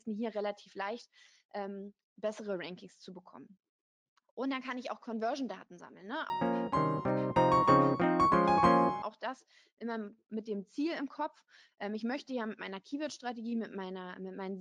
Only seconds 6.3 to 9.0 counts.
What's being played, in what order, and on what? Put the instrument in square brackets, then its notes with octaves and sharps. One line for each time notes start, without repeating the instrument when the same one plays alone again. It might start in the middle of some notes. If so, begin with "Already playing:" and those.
Already playing: [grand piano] A#5
[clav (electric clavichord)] F3 A#3 C#4
[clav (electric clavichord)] C3 D#3 G3 C#4 [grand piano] C6
[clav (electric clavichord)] C3 G3 C4 D#4
[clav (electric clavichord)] C3 F3 C4 D#4 [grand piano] A#5
[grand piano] C#6
[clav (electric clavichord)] C#3 F3 C4 D#4 [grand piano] C#6
[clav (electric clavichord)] F3 C4 D#4
[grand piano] C#6
[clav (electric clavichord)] F3 G#3 C#4 [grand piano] C6
[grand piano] G#5
C#6
[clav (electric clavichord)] F3 A#3 C#4 [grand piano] C6